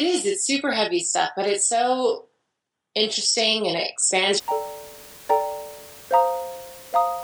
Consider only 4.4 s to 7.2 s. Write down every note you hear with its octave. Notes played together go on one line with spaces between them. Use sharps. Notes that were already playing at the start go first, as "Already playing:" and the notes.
A4 D5 G5 A#5
A4 D5 G5 A#5
C5 F5 A#5 D#6
C5 F5 A#5 D#6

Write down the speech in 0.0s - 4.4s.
is. It's super heavy stuff, but it's so interesting and it expands